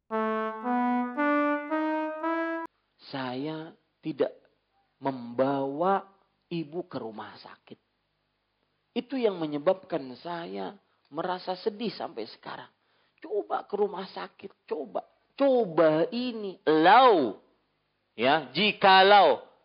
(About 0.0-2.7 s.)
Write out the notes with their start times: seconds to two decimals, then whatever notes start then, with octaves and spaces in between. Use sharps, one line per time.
0.12 A3
0.64 B3
1.17 D4
1.71 D#4
2.23 E4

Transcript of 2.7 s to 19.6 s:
saya tidak membawa ibu ke rumah sakit. Itu yang menyebabkan saya merasa sedih sampai sekarang. Coba ke rumah sakit, coba. Coba ini. Lau. Ya, jikalau